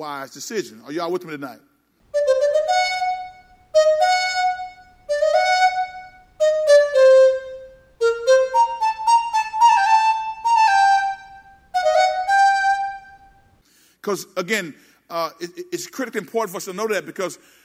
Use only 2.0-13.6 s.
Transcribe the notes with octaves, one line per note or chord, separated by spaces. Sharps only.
D5
C5
D5
D#5
F#5
D#5
F#5
D5
D#5
F#5
D#5
D5
C5
A#4
C5
A#5
A5
A#5
A5
A#5
A5
G5
A5
A#5
A5
G5
F#5
D#5
F#5
G5